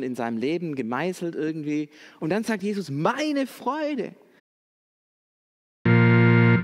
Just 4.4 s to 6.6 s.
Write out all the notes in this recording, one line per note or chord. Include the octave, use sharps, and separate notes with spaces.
A#2 F3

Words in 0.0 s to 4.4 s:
in seinem Leben gemeißelt irgendwie. Und dann sagt Jesus, meine Freude.